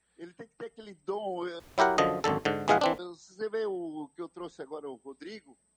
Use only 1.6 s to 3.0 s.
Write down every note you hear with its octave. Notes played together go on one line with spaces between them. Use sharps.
F#3 E4 G4 A#4 F#5
F#2 D3 F3 D#5
G#1 F#2 D3 A4
G#2 D3
A#1 E3 G#3 G#4 F5 F#5
E3 C4 D4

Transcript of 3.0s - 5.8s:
Você vê o que eu trouxe agora, o Rodrigo,